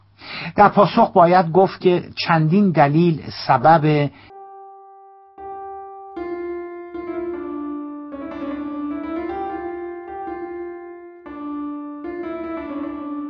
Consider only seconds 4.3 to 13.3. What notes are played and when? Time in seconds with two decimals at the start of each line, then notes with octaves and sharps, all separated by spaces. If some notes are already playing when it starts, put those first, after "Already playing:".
Already playing: G4
5.38 G4
6.16 F4
6.94 F4
7.07 E4
7.14 F4
7.34 D4
8.12 C#4
8.21 E4
8.31 D4
8.41 C#4
8.51 D4
8.91 E4
9.03 E4
9.16 F4
9.29 G4
9.50 F4
10.08 G4
10.27 F4
11.26 D4
12.04 F4
12.23 E4
12.44 E4
12.57 D4
12.70 C#4
12.83 D4